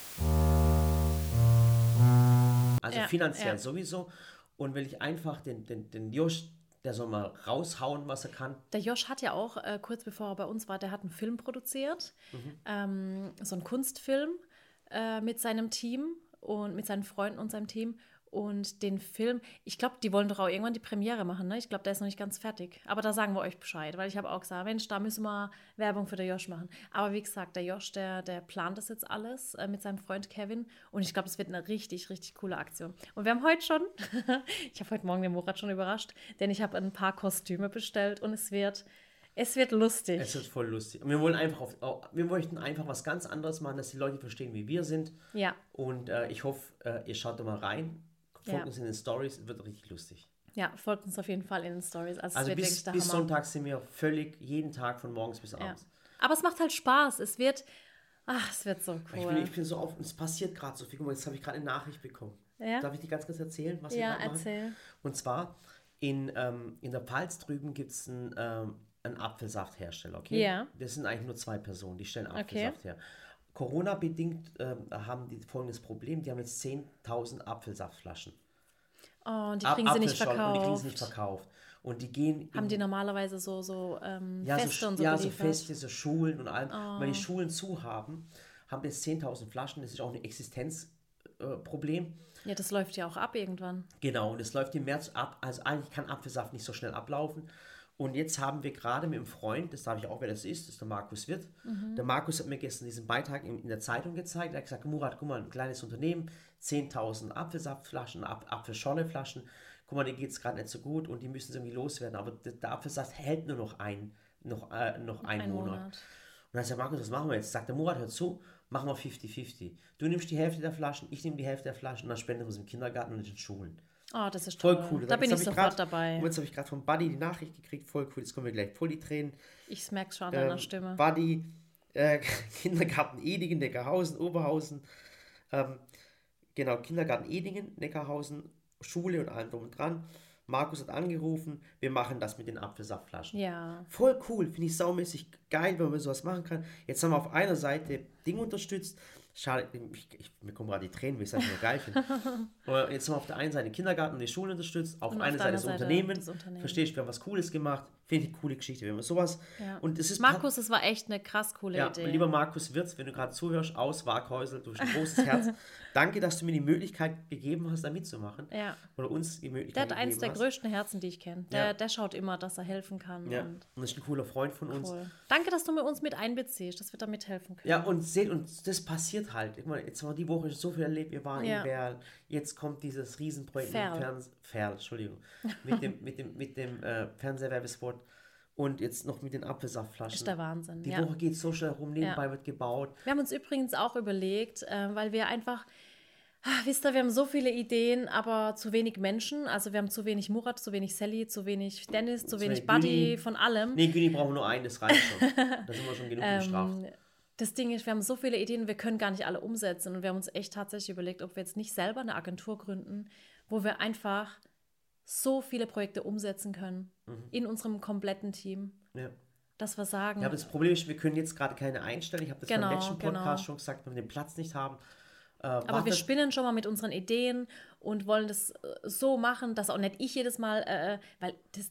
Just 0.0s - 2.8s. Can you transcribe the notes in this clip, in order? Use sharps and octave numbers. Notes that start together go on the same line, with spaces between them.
D#2
A#2
B2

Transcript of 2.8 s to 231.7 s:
Also ja, finanziell ja. sowieso. Und weil ich einfach den, den, den Josh der soll mal raushauen, was er kann. Der Josh hat ja auch, äh, kurz bevor er bei uns war, der hat einen Film produziert, mhm. ähm, so einen Kunstfilm äh, mit seinem Team und mit seinen Freunden und seinem Team. Und den Film, ich glaube, die wollen doch auch irgendwann die Premiere machen, ne? Ich glaube, der ist noch nicht ganz fertig. Aber da sagen wir euch Bescheid, weil ich habe auch gesagt, Mensch, da müssen wir Werbung für den Josh machen. Aber wie gesagt, der Josh, der, der plant das jetzt alles äh, mit seinem Freund Kevin. Und ich glaube, das wird eine richtig, richtig coole Aktion. Und wir haben heute schon, ich habe heute Morgen den Murat schon überrascht, denn ich habe ein paar Kostüme bestellt und es wird. Es wird lustig. Es wird voll lustig. Und wir wollen einfach auf, wir möchten einfach was ganz anderes machen, dass die Leute verstehen, wie wir sind. Ja. Und äh, ich hoffe, äh, ihr schaut da mal rein Folgt ja. uns in den Stories, wird richtig lustig. Ja, folgt uns auf jeden Fall in den Stories. Also, also bis, bis Sonntag sind wir völlig jeden Tag von morgens bis abends. Ja. Aber es macht halt Spaß. Es wird, ach, es wird so cool. Ich bin, ich bin so auf, es passiert gerade so viel. Guck mal, jetzt habe ich gerade eine Nachricht bekommen. Ja? Darf ich die ganz kurz erzählen, was ja, ich erzähl. Machen? Und zwar in, ähm, in der Pfalz drüben gibt es einen, ähm, einen Apfelsafthersteller, okay? Ja. Das sind eigentlich nur zwei Personen, die stellen Apfelsaft okay. her. Corona-bedingt äh, haben die folgendes Problem: Die haben jetzt 10.000 Apfelsaftflaschen. Oh, und die kriegen sie nicht verkauft. Und die kriegen sie nicht verkauft. Und die gehen. Haben die normalerweise so, so ähm, ja, Feste so, und so Ja, geliefert? so Feste, so Schulen und allem. Oh. Wenn die Schulen zu haben, haben jetzt 10.000 Flaschen. Das ist auch ein Existenzproblem. Äh, ja, das läuft ja auch ab irgendwann. Genau, und es läuft im März ab. Also eigentlich kann Apfelsaft nicht so schnell ablaufen. Und jetzt haben wir gerade mit einem Freund, das darf ich auch, wer das ist, das ist der Markus Wirt. Mhm. Der Markus hat mir gestern diesen Beitrag in, in, der Zeitung gezeigt. Er hat gesagt, Murat, guck mal, ein kleines Unternehmen, 10.000 Apfelsaftflaschen, Ap Apfelschorleflaschen. Guck mal, denen geht es gerade nicht so gut und die müssen irgendwie loswerden. Aber der, der Apfelsaft hält nur noch, ein, noch, äh, noch einen ein Monat. Monat. Und dann sagt Markus, was machen wir jetzt? Sagt der Murat, hör zu, machen wir 50-50. Du nimmst die Hälfte der Flaschen, ich nehme die Hälfte der Flaschen und dann spenden wir es im Kindergarten und in den Schulen. Oh, das ist toll. Voll cool. Da bin ich sofort grad, dabei. Jetzt habe ich gerade von Buddy die Nachricht gekriegt, voll cool. Jetzt kommen wir gleich voll die Tränen. Ich merke schon an deiner ähm, Stimme. Buddy, äh, Kindergarten Edingen, Neckarhausen, Oberhausen. Ähm, genau, Kindergarten Edingen, Neckarhausen, Schule und allem drum und dran. Markus hat angerufen, wir machen das mit den Apfelsaftflaschen. Ja. Voll cool, finde ich saumäßig geil, wenn man sowas machen kann. Jetzt haben wir auf einer Seite Ding unterstützt, Schade, ich, ich, mir kommen gerade die Tränen, weil ich es einfach nur geil finde. jetzt haben wir auf der einen Seite den Kindergarten und die Schulen unterstützt, auf, einer Seite das Seite Unternehmen. Das Unternehmen. Verstehst du, wir haben was Cooles gemacht. Finde ich eine coole Geschichte, wenn wir sowas. Ja. Und es ist Markus, es war echt eine krass coole ja, Idee. Lieber Markus Wirz, wenn du gerade zuhörst, aus Waghäusel, du hast ein großes Herz. Danke, dass du mir die Möglichkeit gegeben hast, da mitzumachen. Ja. Oder uns die Möglichkeit Der hat eins der hast. größten Herzen, die ich kenne. Der, ja. der schaut immer, dass er helfen kann. Ja. Und, und ist ein cooler Freund von uns. Cool. Danke, dass du mir uns mit einbeziehst, dass wir da mithelfen können. Ja, und seht, und das passiert halt. Ich meine, jetzt wir die Woche so viel erlebt. Wir waren ja. in Berl. Jetzt kommt dieses Riesenprojekt Ferl. mit dem Fernseh, Ferl, Entschuldigung, mit dem, mit dem, mit dem äh, Fernsehwerbespot und jetzt noch mit den Apfelsaftflaschen. Ist der Wahnsinn. Die ja. Woche geht so schnell rum, nebenbei ja. wird gebaut. Wir haben uns übrigens auch überlegt, äh, weil wir einfach, ach, wisst ihr, wir haben so viele Ideen, aber zu wenig Menschen. Also wir haben zu wenig Murat, zu wenig Sally, zu wenig Dennis, zu, zu wenig Buddy, Güni. von allem. Nee, Güni brauchen nur einen, das reicht schon. da sind wir schon genug ähm, bestraft das Ding ist, wir haben so viele Ideen, wir können gar nicht alle umsetzen. Und wir haben uns echt tatsächlich überlegt, ob wir jetzt nicht selber eine Agentur gründen, wo wir einfach so viele Projekte umsetzen können mhm. in unserem kompletten Team. Ja. Dass wir sagen. Ja, aber das Problem ist, wir können jetzt gerade keine einstellen. Ich habe das genau, beim letzten Podcast genau. schon gesagt, wenn wir den Platz nicht haben. Äh, Aber wir spinnen schon mal mit unseren Ideen und wollen das äh, so machen, dass auch nicht ich jedes Mal, äh, weil das,